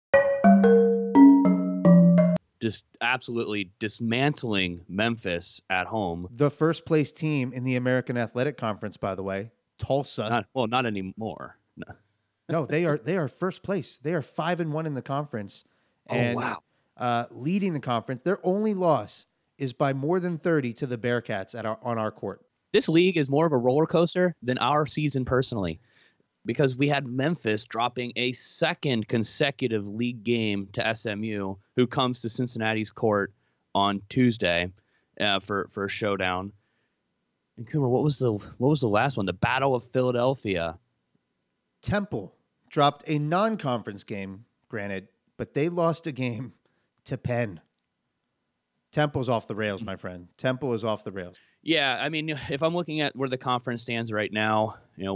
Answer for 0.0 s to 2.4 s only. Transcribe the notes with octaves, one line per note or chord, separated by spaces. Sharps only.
C#5
G3
A#4
C#4
F#3
F3
D#5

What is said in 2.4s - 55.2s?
just absolutely dismantling Memphis at home. The first place team in the American Athletic Conference, by the way, Tulsa. Not, well, not anymore. No. no, they are they are first place. They are five and one in the conference, and oh wow! uh, leading the conference. Their only loss is by more than thirty to the Bearcats at our on our court. This league is more of a roller coaster than our season personally, because we had Memphis dropping a second consecutive league game to SMU, who comes to Cincinnati's court on Tuesday uh, for for a showdown. And Coomer, what was the what was the last one? The Battle of Philadelphia. Temple dropped a non-conference game, granted, but they lost a game to Penn. Temple's off the rails, my friend. Temple is off the rails. Yeah, I mean, if I'm looking at where the conference stands right now, you know,